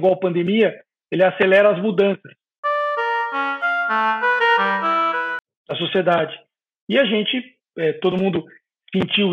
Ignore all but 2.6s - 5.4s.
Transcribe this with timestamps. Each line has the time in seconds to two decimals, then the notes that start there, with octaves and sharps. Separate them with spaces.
2.64 D5
2.97 A#4
3.33 C#4
3.62 F5
3.90 A3
4.22 B4
4.41 A#4
4.58 G3
4.83 E4
5.13 B4